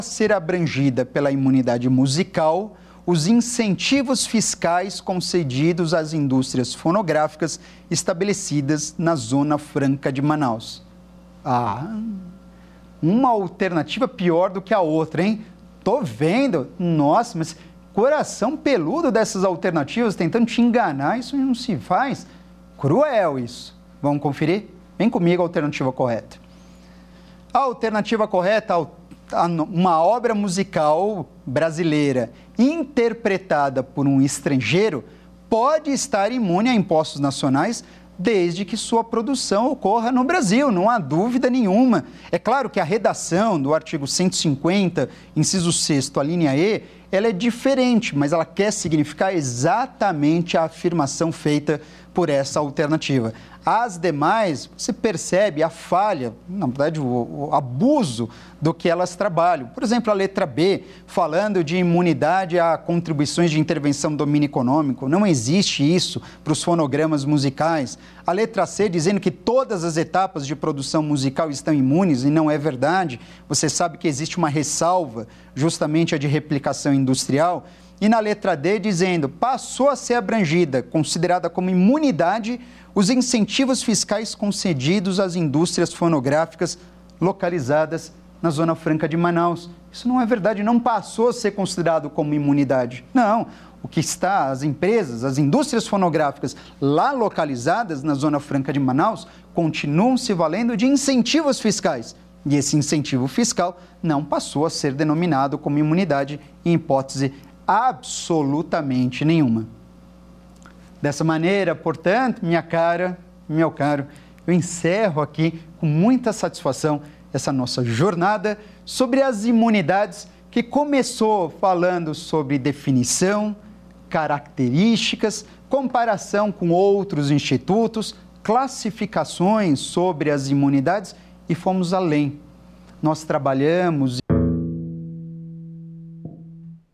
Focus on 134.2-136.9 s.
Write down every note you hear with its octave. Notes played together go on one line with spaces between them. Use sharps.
E2 A2 E3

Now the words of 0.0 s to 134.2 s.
ser abrangida pela imunidade musical os incentivos fiscais concedidos às indústrias fonográficas estabelecidas na Zona Franca de Manaus. Ah, uma alternativa pior do que a outra, hein? Tô vendo. Nossa, mas coração peludo dessas alternativas tentando te enganar, isso não se faz. Cruel isso. Vamos conferir? Vem comigo a alternativa correta. A alternativa correta, uma obra musical brasileira interpretada por um estrangeiro pode estar imune a impostos nacionais desde que sua produção ocorra no Brasil, não há dúvida nenhuma. É claro que a redação do artigo 150, inciso 6 a linha E, ela é diferente, mas ela quer significar exatamente a afirmação feita por essa alternativa. As demais, você percebe a falha, na verdade, o, o, abuso do que elas trabalham. Por exemplo, a letra B, falando de imunidade a contribuições de intervenção do domínio econômico. Não existe isso para os fonogramas musicais. A letra C, dizendo que todas as etapas de produção musical estão imunes, e não é verdade. Você sabe que existe uma ressalva, justamente a de replicação industrial. E na letra D, dizendo, passou a ser abrangida, considerada como imunidade os incentivos fiscais concedidos às indústrias fonográficas localizadas na Zona Franca de Manaus. Isso não é verdade, não passou a ser considerado como imunidade. Não, o que está, as empresas, as indústrias fonográficas lá localizadas na Zona Franca de Manaus continuam se valendo de incentivos fiscais. E esse incentivo fiscal não passou a ser denominado como imunidade em hipótese absolutamente nenhuma. Dessa maneira, portanto, minha cara, meu caro, eu encerro aqui com muita satisfação essa nossa jornada sobre as imunidades que começou falando sobre definição, características, comparação com outros institutos, classificações sobre as imunidades e fomos além. Nós trabalhamos,